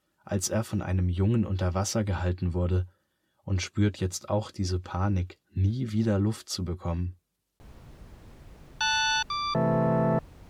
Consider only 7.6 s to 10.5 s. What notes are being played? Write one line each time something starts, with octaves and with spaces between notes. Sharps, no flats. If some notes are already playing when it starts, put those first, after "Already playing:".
A5 F#6
D6
C3 E3 A3